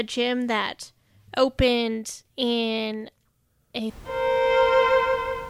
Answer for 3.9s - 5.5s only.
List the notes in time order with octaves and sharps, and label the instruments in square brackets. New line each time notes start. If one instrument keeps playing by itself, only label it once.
[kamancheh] A#4 C5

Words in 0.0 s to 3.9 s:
a gym that opened in a